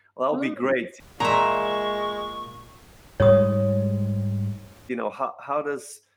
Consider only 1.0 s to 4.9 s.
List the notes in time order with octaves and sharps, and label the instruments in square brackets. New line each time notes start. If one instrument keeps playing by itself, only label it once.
[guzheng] A#2 E5 [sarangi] G#3 [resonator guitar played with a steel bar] A#5 [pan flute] C#6
[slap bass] G#2 G3 G#3 [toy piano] C#5 D#6